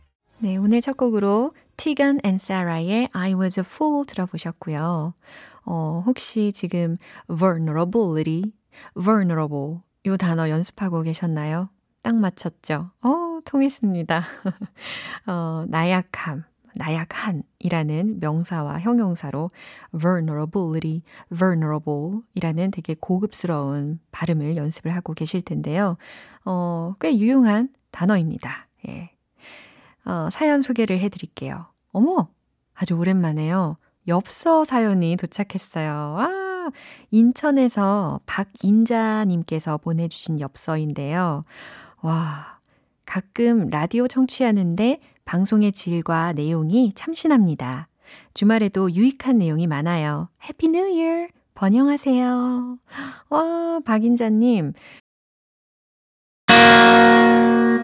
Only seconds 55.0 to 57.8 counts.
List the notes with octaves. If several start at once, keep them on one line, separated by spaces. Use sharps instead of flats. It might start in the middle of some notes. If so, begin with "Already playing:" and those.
A#3 F#4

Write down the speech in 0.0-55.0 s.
네, 오늘 첫 곡으로 Tegan and Sara의 I was a fool 들어보셨고요. 어, 혹시 지금 vulnerability, vulnerable 이 단어 연습하고 계셨나요? 딱 맞췄죠? 어, 통했습니다. 어, 나약함, 나약한이라는 명사와 형용사로 vulnerability, vulnerable 이라는 되게 고급스러운 발음을 연습을 하고 계실 텐데요. 어, 꽤 유용한 단어입니다. 예. 어, 사연 소개를 해 드릴게요. 어머! 아주 오랜만에요. 엽서 사연이 도착했어요. 아, 인천에서 박인자님께서 보내주신 엽서인데요. 와, 가끔 라디오 청취하는데 방송의 질과 내용이 참신합니다. 주말에도 유익한 내용이 많아요. Happy New Year! 번영하세요. 와, 박인자님.